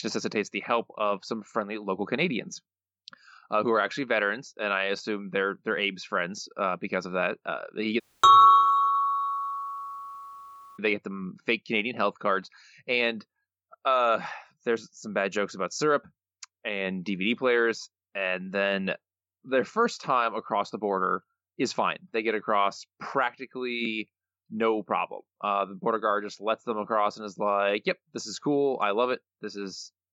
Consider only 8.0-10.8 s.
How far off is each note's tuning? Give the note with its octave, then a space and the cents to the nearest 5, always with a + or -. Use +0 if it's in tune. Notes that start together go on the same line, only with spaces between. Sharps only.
C#6 +10 E6 +0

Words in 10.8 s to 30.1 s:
they get them fake Canadian health cards, and uh, there's some bad jokes about syrup and DVD players, and then their first time across the border is fine. They get across practically no problem. Uh, the border guard just lets them across and is like, "Yep, this is cool. I love it. This is